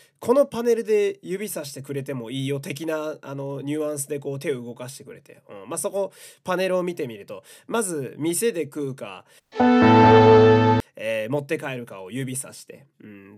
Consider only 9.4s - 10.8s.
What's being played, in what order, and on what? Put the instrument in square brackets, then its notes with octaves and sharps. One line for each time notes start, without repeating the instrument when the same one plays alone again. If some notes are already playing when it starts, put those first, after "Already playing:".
[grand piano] B3 [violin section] A4
[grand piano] A2
A2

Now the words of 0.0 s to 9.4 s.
このパネルで指さしてくれてもいいよ的な、あの、ニュアンスでこう手を動かしてくれて、うん。まあ、そこ、パネルを見てみると、まず、店で食うか、